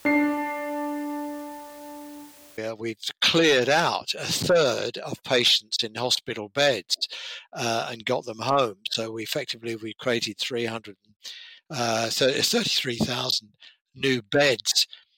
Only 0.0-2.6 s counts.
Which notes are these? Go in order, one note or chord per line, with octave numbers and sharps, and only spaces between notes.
D4 C7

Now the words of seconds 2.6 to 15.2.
we've cleared out a third of patients in hospital beds uh, and got them home. So we effectively we created 300, uh, 33,000 new beds